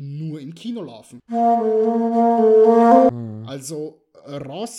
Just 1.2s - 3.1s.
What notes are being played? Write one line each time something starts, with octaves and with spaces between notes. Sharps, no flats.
A#3
A3
A#3
A#3
A3
A#3
C4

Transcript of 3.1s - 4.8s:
Hm. Also äh, raus